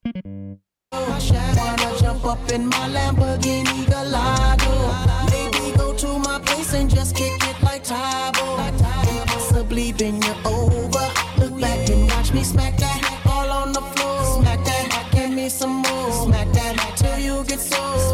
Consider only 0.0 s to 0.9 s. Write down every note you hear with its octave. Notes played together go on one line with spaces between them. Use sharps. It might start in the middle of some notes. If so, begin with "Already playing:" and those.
A#3
F#3
G2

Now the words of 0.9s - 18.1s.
Wanna jump up in my Lamborghini Gallardo? Maybe go to my place and just kick it like Tae Bo. Possibly bend you over. Look back and watch me smack that all on the floor. Smack that, give me some more. Smack that till you get so.